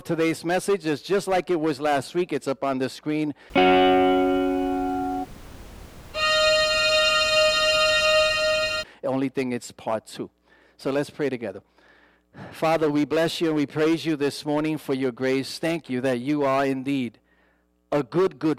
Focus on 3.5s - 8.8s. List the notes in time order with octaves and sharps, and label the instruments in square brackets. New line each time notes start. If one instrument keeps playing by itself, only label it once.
[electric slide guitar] C#4 F#4
[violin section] D#5 F6